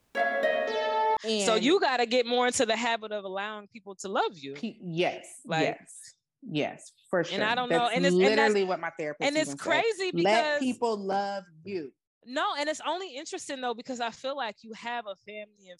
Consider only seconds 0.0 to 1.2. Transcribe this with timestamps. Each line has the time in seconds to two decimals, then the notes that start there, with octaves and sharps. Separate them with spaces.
0.15 C#5 E5 F5
0.43 D#5
0.67 A4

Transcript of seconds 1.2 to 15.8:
And so you got to get more into the habit of allowing people to love you. yes. Like, yes. Yes, for sure. And I don't That's know. And it's literally and what my therapist and it's crazy said. because let people love you. No, and it's only interesting though because I feel like you have a family and